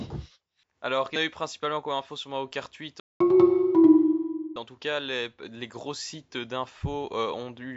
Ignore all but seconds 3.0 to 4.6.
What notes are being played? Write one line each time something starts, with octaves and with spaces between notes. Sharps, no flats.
F4
F#4
F4
E4
D#4